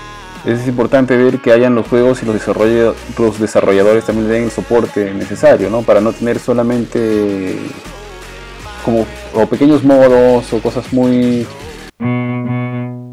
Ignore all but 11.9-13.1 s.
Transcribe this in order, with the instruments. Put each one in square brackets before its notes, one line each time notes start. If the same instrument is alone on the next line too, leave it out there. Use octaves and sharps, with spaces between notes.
[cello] B2
B2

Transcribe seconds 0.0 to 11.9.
es importante ver que hayan los juegos y los, los desarrolladores también le den el soporte necesario, ¿no? Para no tener solamente como o pequeños modos o cosas muy